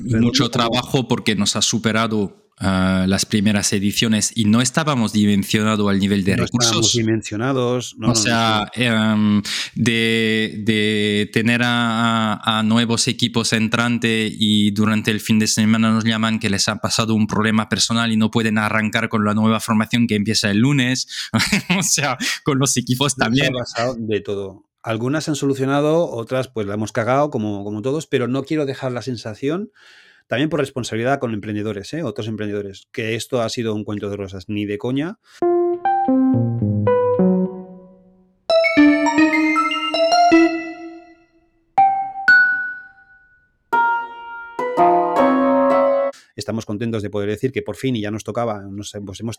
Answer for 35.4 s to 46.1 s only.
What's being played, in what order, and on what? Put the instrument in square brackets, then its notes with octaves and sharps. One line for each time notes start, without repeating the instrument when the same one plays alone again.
[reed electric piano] F4
G5
C4
A#2
G#2
B4
F#3
[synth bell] E5
C#7
D4
A#5
D#4
C7
E6
F7
E5
F5
E4
[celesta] G5
F#6
[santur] A#4
B4
F3 D#4
C4 D#4 C#5
E5 F#5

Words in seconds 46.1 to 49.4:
Estamos contentos de poder decir que por fin y ya nos tocaba, nos, pues hemos